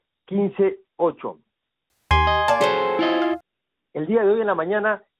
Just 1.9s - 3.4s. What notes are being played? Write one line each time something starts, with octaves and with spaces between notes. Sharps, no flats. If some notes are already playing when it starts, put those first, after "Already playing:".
D#2 G4 G#5 C6 G#6
D#5
A#3 D5 A5
F3 F#3 C4 G#4 A4 C5
E4 F4 D#5
F5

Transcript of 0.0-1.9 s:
15-8.